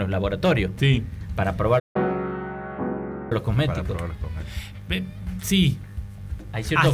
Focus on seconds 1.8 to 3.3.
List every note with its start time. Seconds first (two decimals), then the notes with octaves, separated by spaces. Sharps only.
1.95 C#2 B2 F#3 B3 F#4
2.78 C#2 B2 F#3 B3 F#4